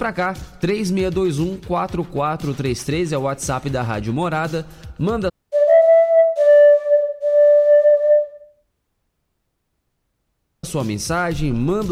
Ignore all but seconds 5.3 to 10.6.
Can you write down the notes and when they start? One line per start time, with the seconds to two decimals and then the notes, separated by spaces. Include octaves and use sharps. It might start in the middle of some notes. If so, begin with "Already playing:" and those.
5.53 D5
5.67 E5
5.81 E5
6.37 D5
7.23 D5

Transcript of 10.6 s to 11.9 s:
sua mensagem, manda